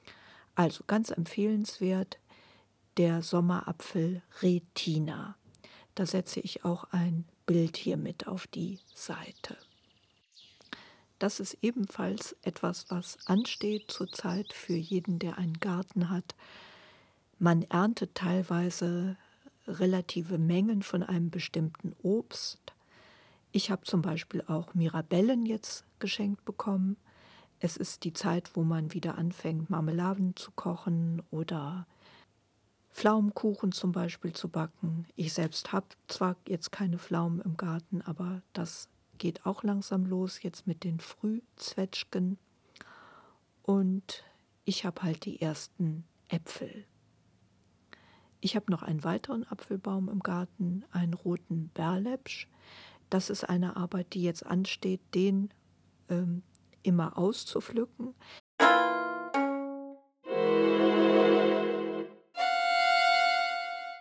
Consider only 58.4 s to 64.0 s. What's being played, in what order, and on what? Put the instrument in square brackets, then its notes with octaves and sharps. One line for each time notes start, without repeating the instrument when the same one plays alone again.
[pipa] E3 A#3 E4 F4
C#4
[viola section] E3 G#3 E4 F#4 A#4 C5
[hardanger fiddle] F5 F#5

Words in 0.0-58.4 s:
Also ganz empfehlenswert der Sommerapfel Retina. Da setze ich auch ein Bild hier mit auf die Seite. Das ist ebenfalls etwas, was ansteht zurzeit für jeden, der einen Garten hat. Man erntet teilweise relative Mengen von einem bestimmten Obst. Ich habe zum Beispiel auch Mirabellen jetzt geschenkt bekommen. Es ist die Zeit, wo man wieder anfängt, Marmeladen zu kochen oder Pflaumenkuchen zum Beispiel zu backen. Ich selbst habe zwar jetzt keine Pflaumen im Garten, aber das geht auch langsam los, jetzt mit den Frühzwetschgen. Und ich habe halt die ersten Äpfel. Ich habe noch einen weiteren Apfelbaum im Garten, einen roten Berlepsch. Das ist eine Arbeit, die jetzt ansteht, den ähm, immer auszupflücken.